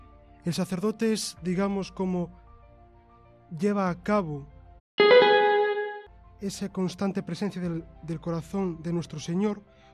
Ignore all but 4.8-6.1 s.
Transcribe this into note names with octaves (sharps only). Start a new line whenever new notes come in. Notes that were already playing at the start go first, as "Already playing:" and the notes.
G#4
B4
G#4